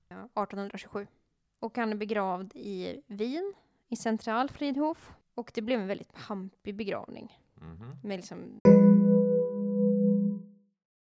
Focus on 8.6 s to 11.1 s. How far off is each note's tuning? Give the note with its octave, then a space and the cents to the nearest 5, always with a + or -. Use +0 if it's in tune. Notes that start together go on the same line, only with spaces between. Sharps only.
F3 +0 G#3 -40 B4 +0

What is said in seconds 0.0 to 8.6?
Ja, 1827. Och han är begravd i Wien, i Centralfriedhof. Och det blev en väldigt pampig begravning Mhm. med liksom